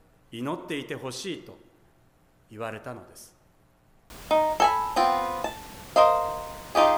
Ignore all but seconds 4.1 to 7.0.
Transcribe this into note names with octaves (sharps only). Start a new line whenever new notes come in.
D#4
A4 G#5 B5
B3 C4 F4 G5
A5
A#4 C5 D#5 F5
D#4 F4 G4 G#4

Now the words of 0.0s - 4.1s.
祈っていてほしいと言われたのです。